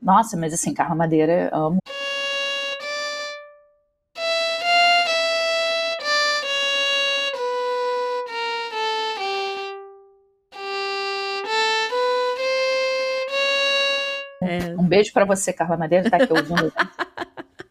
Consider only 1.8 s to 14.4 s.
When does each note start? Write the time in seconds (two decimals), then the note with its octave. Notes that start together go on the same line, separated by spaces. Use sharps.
1.91 C#5
2.83 D5
4.19 E5
4.64 F5
5.11 E5
6.02 D5
6.46 C#5
7.37 B4
8.30 A#4
8.74 A4
9.20 G4
10.57 G4
11.48 A4
11.93 B4
12.40 C5
13.31 C#5